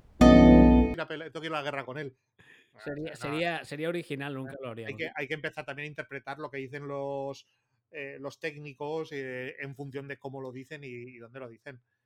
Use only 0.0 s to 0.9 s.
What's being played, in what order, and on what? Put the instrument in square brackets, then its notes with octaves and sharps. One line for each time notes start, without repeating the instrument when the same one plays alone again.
[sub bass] B1 [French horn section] G2 E3 C#4 [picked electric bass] B3 [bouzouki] A4 D#5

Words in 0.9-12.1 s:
ir a, tengo que ir a la guerra con él. Sería, sea, no, sería, sería original, nunca lo haríamos. hay, que, hay que empezar también a interpretar lo que dicen los, eh, los técnicos eh, en función de cómo lo dicen y, y dónde lo dicen.